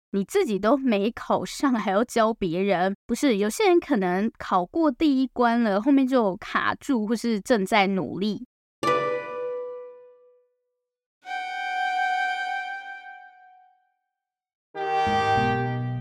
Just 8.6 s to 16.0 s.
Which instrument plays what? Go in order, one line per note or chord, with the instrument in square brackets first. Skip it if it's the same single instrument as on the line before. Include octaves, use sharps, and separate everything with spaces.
[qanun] B4 D5
[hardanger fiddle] F#5 G5
[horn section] D#3 G4
[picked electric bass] G#2
B1 B3